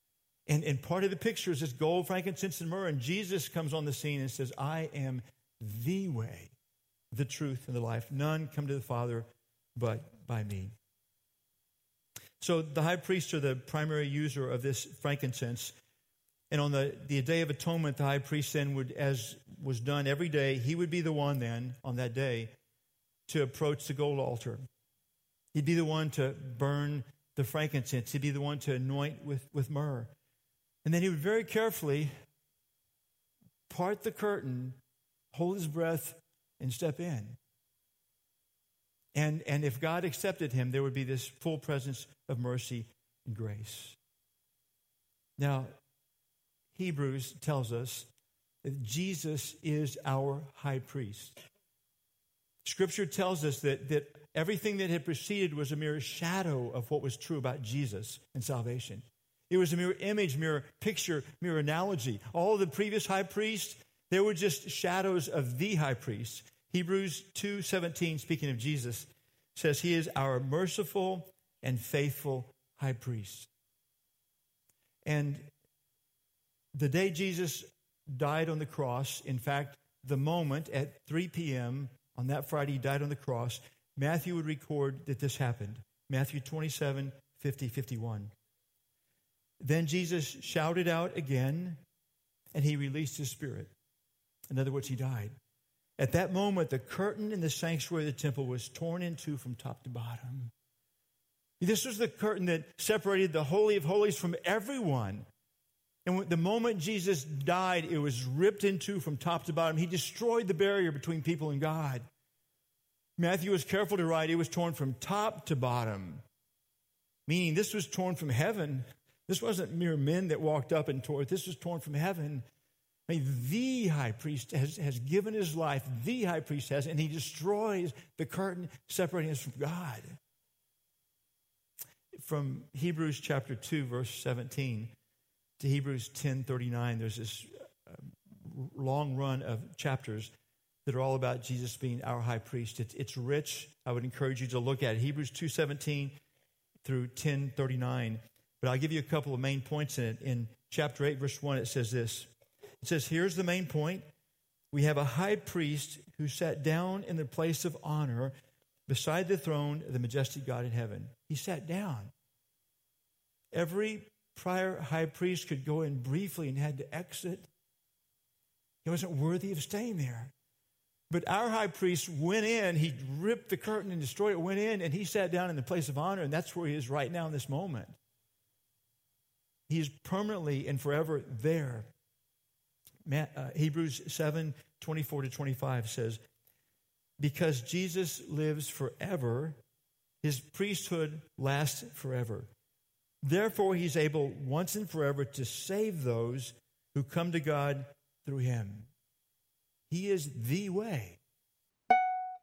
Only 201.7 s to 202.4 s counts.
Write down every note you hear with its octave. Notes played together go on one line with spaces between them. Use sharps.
F#5